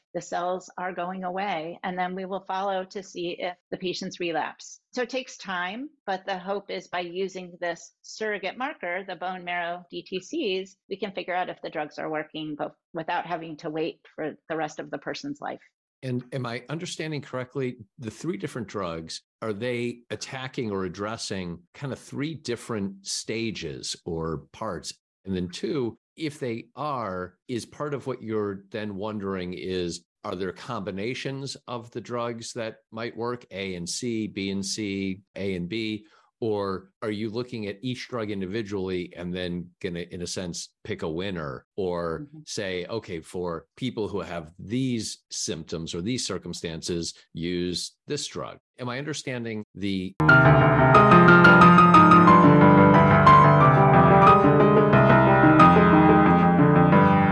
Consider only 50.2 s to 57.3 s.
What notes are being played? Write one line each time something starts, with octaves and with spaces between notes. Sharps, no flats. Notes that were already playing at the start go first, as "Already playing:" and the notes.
Already playing: D#2
C3 F6
D2
D2
C3
G#3 D#6
F3 D#6
F3 F6
G2 F6
F3 D#6
F3 D#6
G#2 D#6
F3 D#6
G2 C6
D3
G2
G2
D2 B5
D2
D2 C6
D2
C3 D6
G3
F2
G3
D6
G#3 D#6
D3
G#3
G#3
C2
C2
G3
D#3
F2 D#6
G#3
D#3
G#3
F2
F2
D3
F2
G2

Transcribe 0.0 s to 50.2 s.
the cells are going away. And then we will follow to see if the patients relapse. So it takes time, but the hope is by using this surrogate marker, the bone marrow DTCs, we can figure out if the drugs are working but without having to wait for the rest of the person's life. And am I understanding correctly? The three different drugs, are they attacking or addressing kind of three different stages or parts? And then, two, if they are, is part of what you're then wondering is are there combinations of the drugs that might work, A and C, B and C, A and B? Or are you looking at each drug individually and then going to, in a sense, pick a winner or mm-hmm. say, okay, for people who have these symptoms or these circumstances, use this drug? Am I understanding the